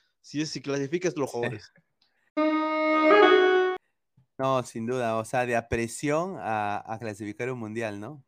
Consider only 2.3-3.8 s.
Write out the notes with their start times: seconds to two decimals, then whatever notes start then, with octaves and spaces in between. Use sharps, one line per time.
2.37 D#4
3.12 G#4
3.22 F#4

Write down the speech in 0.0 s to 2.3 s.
si, es, si clasificas los jugadores.